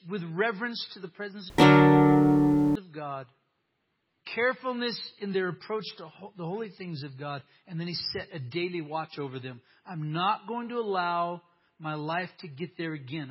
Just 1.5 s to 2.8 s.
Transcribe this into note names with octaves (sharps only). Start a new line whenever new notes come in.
D3 F#3 D4 A#4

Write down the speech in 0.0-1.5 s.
with reverence to the presence